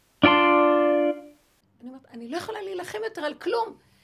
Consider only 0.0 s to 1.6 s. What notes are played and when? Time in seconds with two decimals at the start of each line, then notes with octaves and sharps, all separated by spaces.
0.23 D4 F4 D5 A5 C6